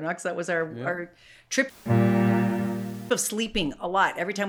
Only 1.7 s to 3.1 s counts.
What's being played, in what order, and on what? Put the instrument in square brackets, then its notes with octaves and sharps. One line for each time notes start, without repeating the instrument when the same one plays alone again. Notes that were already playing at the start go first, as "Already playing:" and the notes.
[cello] A#2 G3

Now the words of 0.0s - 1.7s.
Nux. That was our our trip